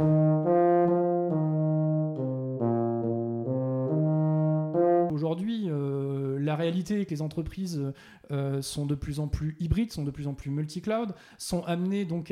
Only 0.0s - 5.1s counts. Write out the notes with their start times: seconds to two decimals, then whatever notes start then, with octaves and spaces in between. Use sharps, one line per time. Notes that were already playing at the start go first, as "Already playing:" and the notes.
Already playing: D#3
0.45 F3
0.88 F3
1.30 D#3
2.17 C3
2.60 A#2
3.03 A#2
3.46 C3
3.89 D#3
4.74 F3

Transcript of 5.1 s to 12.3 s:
Aujourd'hui, la réalité est que les entreprises sont de plus en plus hybrides, sont de plus en plus multi-cloud, sont amenées donc